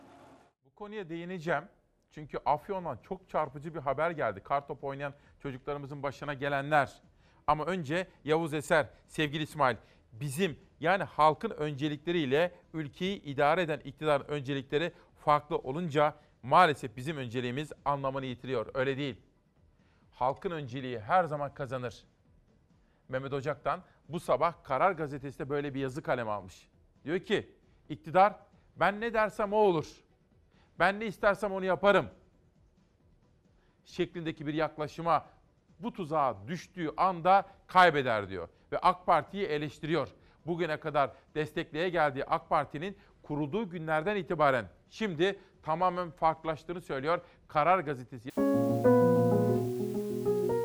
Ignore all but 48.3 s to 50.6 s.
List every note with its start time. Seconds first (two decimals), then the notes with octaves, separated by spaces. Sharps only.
48.37 G#3 C#4 C#5
48.53 A#2
48.69 A#2
48.84 A#2 B3 B4
49.01 F3
49.16 A#2
49.31 G#3
49.48 B2
49.64 B2
49.80 G#3
49.94 G#3
50.10 B2
50.25 F#3 G#4
50.42 B2
50.49 A#4